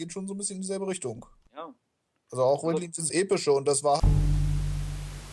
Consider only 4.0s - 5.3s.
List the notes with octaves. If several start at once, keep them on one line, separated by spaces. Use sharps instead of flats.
F#1 D3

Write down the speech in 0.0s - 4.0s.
geht schon so ein bisschen in dieselbe Richtung. ja. Also auch wirklich dieses Epische und das war